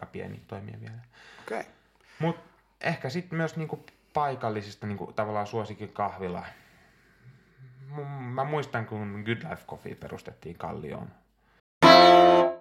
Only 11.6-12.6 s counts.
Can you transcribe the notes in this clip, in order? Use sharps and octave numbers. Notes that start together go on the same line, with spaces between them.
F2 E4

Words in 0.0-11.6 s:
pieni toimia vielä. Okei. Okay. Mutta ehkä sitten myös niinku paikallisista niinku tavallaan suosikin kahvila. Mä muistan, kun Good Life Coffee perustettiin Kallioon.